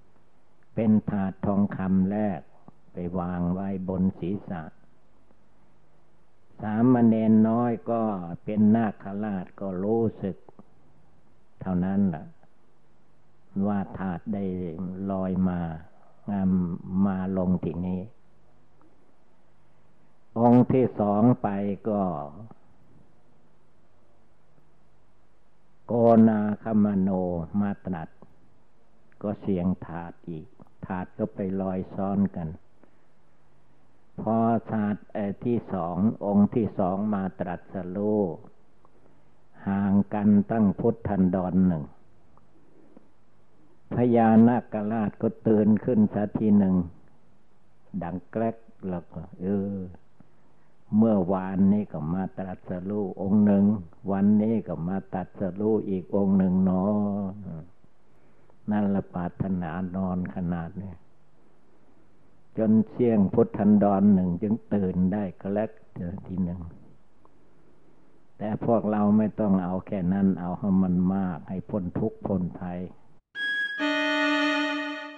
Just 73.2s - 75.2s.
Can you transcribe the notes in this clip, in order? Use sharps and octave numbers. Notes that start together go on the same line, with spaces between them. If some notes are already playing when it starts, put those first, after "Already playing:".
G#6
D4 D#5